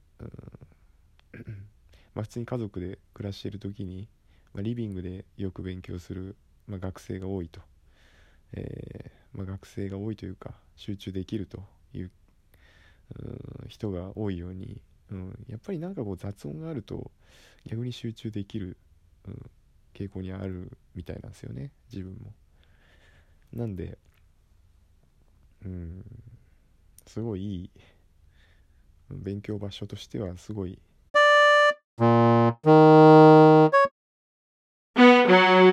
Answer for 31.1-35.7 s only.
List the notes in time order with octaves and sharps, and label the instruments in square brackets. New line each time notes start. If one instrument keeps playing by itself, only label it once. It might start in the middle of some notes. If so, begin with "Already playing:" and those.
[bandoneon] D5
A#2
D#3
C#5
[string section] B3
F#3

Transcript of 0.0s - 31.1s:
うんまあ、普通に家族で暮らしている時に、まあ、リビングでよく勉強する、まあ、学生が多いと、えー、ま学生が多いというか集中できるという人が多いように、うん、やっぱりなんかこう雑音があると逆に集中できる、うん、傾向にあるみたいなんですよね自分も。なんでうんすごいいい勉強場所としてはすごい